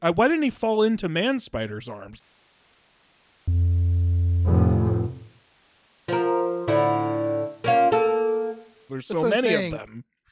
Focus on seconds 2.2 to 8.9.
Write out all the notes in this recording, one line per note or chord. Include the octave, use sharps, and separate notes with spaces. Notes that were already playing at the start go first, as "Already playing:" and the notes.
F2
F1 A2
F3 A#4
A2 D3 E4
A#3 C#4 F4
A#3 A4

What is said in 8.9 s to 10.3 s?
There's so That's what I'm many of them.